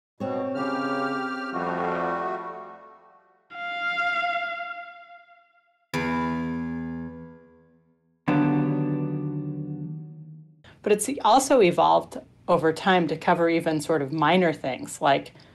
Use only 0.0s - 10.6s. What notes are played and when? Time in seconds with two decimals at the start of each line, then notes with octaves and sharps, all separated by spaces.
0.20 B2 C4 C#5
0.55 C#3 G4 F6
1.52 F2 G3 A3 F#4
3.56 F5
5.94 E2
8.28 D#2 D3 F#3 B3 D4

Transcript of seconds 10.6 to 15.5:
But it's also evolved over time to cover even sort of minor things like